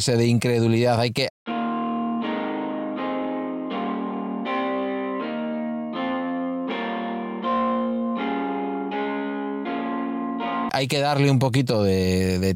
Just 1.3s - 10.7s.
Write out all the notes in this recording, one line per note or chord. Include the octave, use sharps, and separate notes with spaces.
D#3 A#3 F4
C3 D#3 G#3 D#4 A#4
F3 C4 D#4 G#4
G3 A#3 C#4 F4
G3 C4 G4 C5
D#3 A#3 D#4
F3 C4 F4
G3 A#3 F4 A#4 C#5
A#3 F4 C5
G3 C#4 F4 G#4
G#3 C#4 G#4
F3 A#3 C#4 F4
F3 A#3 C#4 F4 A#4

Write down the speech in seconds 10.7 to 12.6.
hay que darle un poquito de,